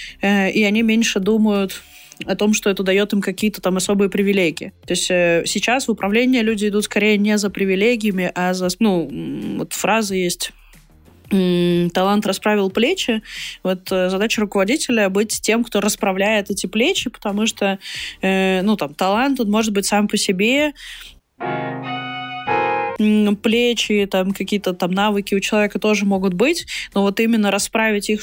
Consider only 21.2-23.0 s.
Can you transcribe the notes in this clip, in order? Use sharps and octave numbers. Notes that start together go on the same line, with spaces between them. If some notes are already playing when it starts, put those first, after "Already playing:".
C3 D#3 G#3 F4 F#4 A#4
F#5 D#6
B2 E3 A4 A#4 C5 G#5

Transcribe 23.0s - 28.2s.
плечи, там, какие-то там навыки у человека тоже могут быть, но вот именно расправить их,